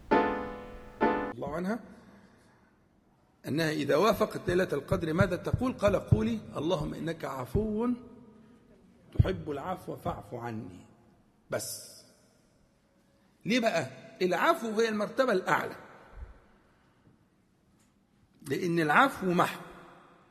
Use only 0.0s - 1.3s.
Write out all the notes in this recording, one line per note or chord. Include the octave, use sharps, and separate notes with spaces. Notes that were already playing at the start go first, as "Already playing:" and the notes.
G#3 B3 D4 F4 A4
G#3 B3 D4 F4 A4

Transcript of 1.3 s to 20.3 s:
الله عنها أنها إذا وافقت ليلة القدر ماذا تقول؟ قال قولي اللهم إنك عفو تحب العفو فاعف عني. بس. ليه بقى؟ العفو هي المرتبة الأعلى. لأن العفو محو